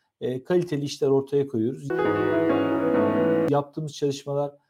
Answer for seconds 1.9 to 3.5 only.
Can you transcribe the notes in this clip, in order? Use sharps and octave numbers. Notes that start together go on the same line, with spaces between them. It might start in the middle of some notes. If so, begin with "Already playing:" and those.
Already playing: E3 F#4
G#4
G#2
F#4
E3
E4
G#2 C#4
E3
B3
G#2 A3
B3
E3